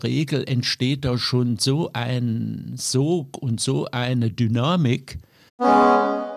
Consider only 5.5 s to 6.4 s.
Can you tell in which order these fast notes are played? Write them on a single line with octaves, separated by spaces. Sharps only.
B3 C#4 G#3